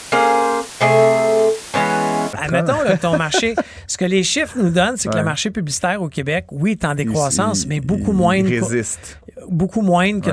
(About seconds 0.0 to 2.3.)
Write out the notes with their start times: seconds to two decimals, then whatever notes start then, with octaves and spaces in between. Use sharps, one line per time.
0.12 A#3 C#4 G#4 C5
0.81 C3 A3 G#4 E5
1.74 E3 G#3 B3 C#4